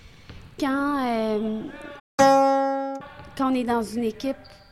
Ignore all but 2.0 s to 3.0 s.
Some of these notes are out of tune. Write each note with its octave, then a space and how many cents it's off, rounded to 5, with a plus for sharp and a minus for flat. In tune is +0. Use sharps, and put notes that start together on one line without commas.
C#4 -35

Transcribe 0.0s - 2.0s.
quand, euh,